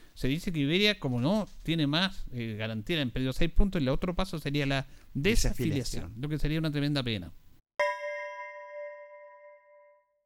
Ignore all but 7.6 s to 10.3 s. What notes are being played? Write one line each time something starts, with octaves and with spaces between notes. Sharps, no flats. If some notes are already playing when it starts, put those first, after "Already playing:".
D5 B5 A#6 C7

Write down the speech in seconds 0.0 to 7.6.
se dice que Iberia, como no tiene más eh, garantía, han perdido 6 puntos y el otro paso sería la desafiliación, Desafiliación. lo que sería una tremenda pena.